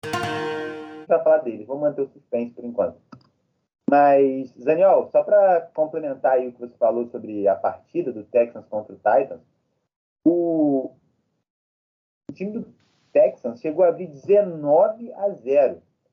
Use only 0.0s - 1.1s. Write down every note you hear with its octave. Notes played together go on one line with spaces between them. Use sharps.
D#3
F4
D#3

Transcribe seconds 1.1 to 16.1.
vai falar deles. Vamos manter o suspense por enquanto. Mas, Zaniol, só para complementar aí o que você falou sobre a partida do Texans contra o Titans, o, o time do Texans chegou a abrir 19 a 0.